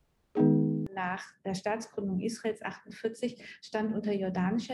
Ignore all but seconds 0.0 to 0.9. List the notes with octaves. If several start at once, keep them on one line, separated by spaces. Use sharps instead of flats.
D#3 G#3 B3 D#4 G#4